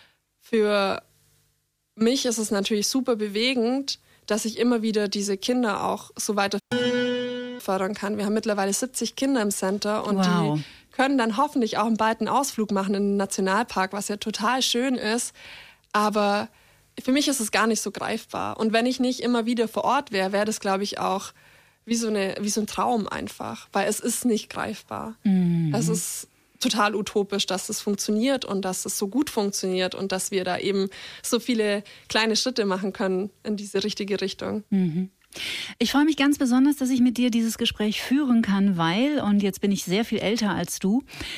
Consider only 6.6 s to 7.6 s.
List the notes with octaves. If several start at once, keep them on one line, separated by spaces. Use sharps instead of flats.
B3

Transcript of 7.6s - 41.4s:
fördern kann. Wir haben mittlerweile 70 Kinder im Center und wow. die können dann hoffentlich auch einen bald Ausflug machen in den Nationalpark, was ja total schön ist. Aber für mich ist es gar nicht so greifbar. Und wenn ich nicht immer wieder vor Ort wäre, wäre das, glaube ich, auch wie so, eine, wie so ein Traum einfach, weil es ist nicht greifbar. Mhm. Es ist total utopisch, dass es funktioniert und dass es so gut funktioniert und dass wir da eben so viele kleine Schritte machen können in diese richtige Richtung. Mhm. Ich freue mich ganz besonders, dass ich mit dir dieses Gespräch führen kann, weil, und jetzt bin ich sehr viel älter als du,